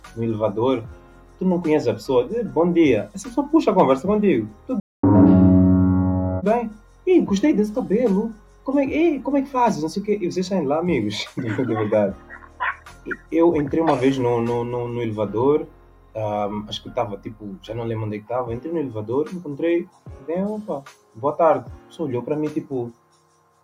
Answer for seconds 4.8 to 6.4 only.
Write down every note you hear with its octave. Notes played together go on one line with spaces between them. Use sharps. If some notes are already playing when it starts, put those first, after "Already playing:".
G#2
F#2